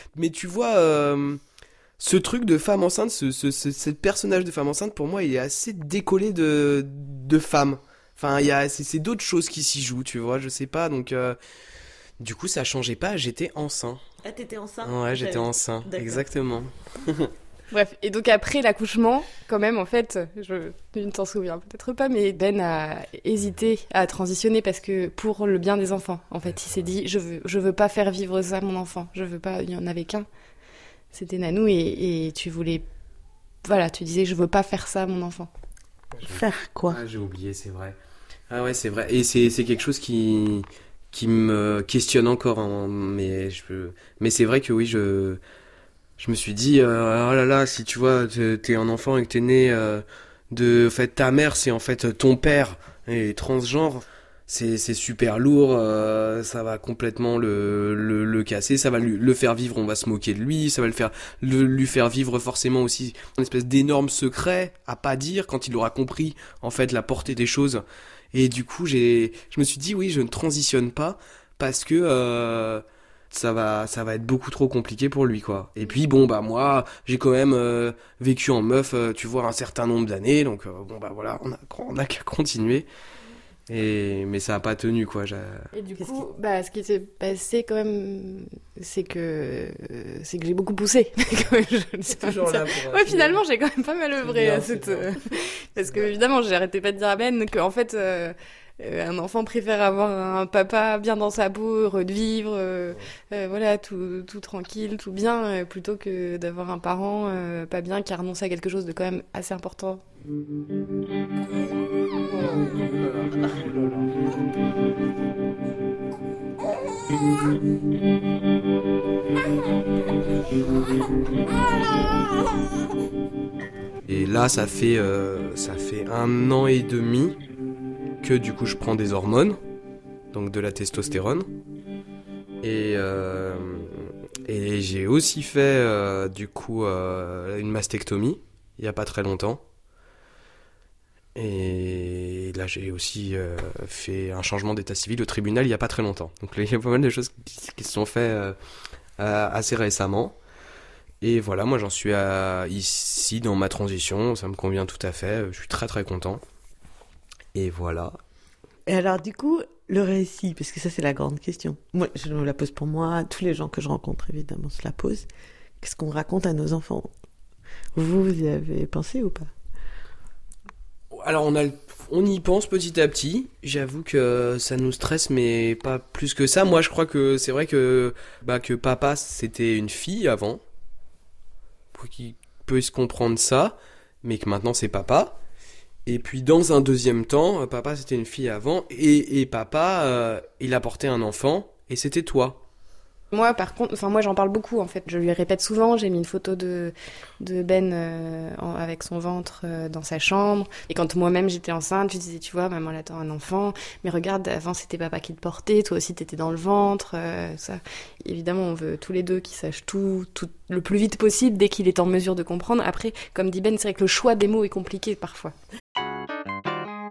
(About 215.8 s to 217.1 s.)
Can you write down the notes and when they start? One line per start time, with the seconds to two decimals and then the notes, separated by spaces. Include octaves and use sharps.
215.96 C#2 D#3 F#4 G#4 F#5 B5
216.29 D4 D#4 A4
216.46 G2 C6
216.65 D#3 G3 F4 F#4 C5 D5
216.85 G#3 G#4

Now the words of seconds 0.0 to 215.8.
Mais tu vois, euh, ce truc de femme enceinte, ce, ce, ce, ce personnage de femme enceinte, pour moi, il est assez décollé de, de femme. Enfin, il y a, c'est d'autres choses qui s'y jouent, tu vois, je sais pas. Donc, euh, du coup, ça changeait pas, j'étais enceint. Ah, t'étais enceinte Ouais, j'étais J'avais- enceint, D'accord. exactement. Bref, et donc après l'accouchement, quand même, en fait, je, tu ne t'en souviens peut-être pas, mais Ben a hésité à transitionner parce que pour le bien des enfants, en fait, il s'est dit, je veux, je veux pas faire vivre ça à mon enfant, je veux pas, il y en avait qu'un, c'était Nanou, et, et tu voulais, voilà, tu disais, je veux pas faire ça à mon enfant. Faire quoi? Ah, j'ai oublié, c'est vrai. Ah ouais, c'est vrai. Et c'est, c'est quelque chose qui, qui me questionne encore. hein, mais mais c'est vrai que oui, je, me suis dit, euh, oh là là, si tu vois, t'es un enfant et que t'es né euh, de, fait, ta mère, c'est en fait ton père et transgenre. C'est, super lourd, euh, ça va complètement le, le, casser, ça va le faire vivre, on va se moquer de lui, ça va le faire, le, lui faire vivre forcément aussi une espèce d'énorme secret à pas dire quand il aura compris en fait la portée des choses. Et du coup, j'ai, je me suis dit oui, je ne transitionne pas parce que euh, ça va, ça va être beaucoup trop compliqué pour lui quoi. Et puis bon bah moi, j'ai quand même euh, vécu en meuf, tu vois, un certain nombre d'années, donc bon bah voilà, on a, on a qu'à continuer. Et mais ça a pas tenu quoi. Et du coup, bah, ce qui s'est passé quand même, c'est que euh, c'est que j'ai beaucoup poussé. Je- toujours là pour, euh, ouais, finalement, j'ai quand même pas mal œuvré bien, à c'est cette, euh, parce que évidemment, j'arrêtais pas de dire à Ben que en fait. euh, euh, un enfant préfère avoir un papa bien dans sa peau, heureux de vivre, euh, euh, voilà, tout, tout tranquille, tout bien, euh, plutôt que d'avoir un parent euh, pas bien qui a renoncé à quelque chose de quand même assez important. Et là, ça fait, euh, ça fait un an et demi que du coup je prends des hormones, donc de la testostérone. Et, euh, j'ai aussi fait euh, du coup une mastectomie il n'y a pas très longtemps. Et là, j'ai aussi euh, fait un changement d'état civil au tribunal il n'y a pas très longtemps. Donc il y a pas mal de choses qui, se sont faites euh, euh, assez récemment. Et voilà, moi j'en suis ici dans ma transition, ça me convient tout à fait, je suis très très content. Et voilà. Et alors, du coup, le récit, parce que ça, c'est la grande question. Moi, je me la pose pour moi, tous les gens que je rencontre, évidemment, se la posent. Qu'est-ce qu'on raconte à nos enfants? Vous, vous y avez pensé ou pas? Alors on a, on y pense petit à petit. J'avoue que ça nous stresse, mais pas plus que ça. Moi, je crois que c'est vrai que bah que papa c'était une fille avant, pour qu'il puisse comprendre ça, mais que maintenant c'est papa. Et puis dans un deuxième temps, papa c'était une fille avant, et, et papa euh, il a porté un enfant, et c'était toi. Moi, par contre, enfin moi j'en parle beaucoup en fait. Je lui répète souvent. J'ai mis une photo de de Ben euh, en- avec son ventre euh, dans sa chambre. Et quand moi-même j'étais enceinte, je disais, tu vois, maman elle attend un enfant. Mais regarde, avant c'était papa qui te portait, toi aussi t'étais dans le ventre. euh, ça, évidemment, on veut tous les deux qu'ils sachent tout, tout le plus vite possible dès qu'il est en mesure de comprendre. Après, comme dit Ben, c'est vrai que le choix des mots est compliqué parfois.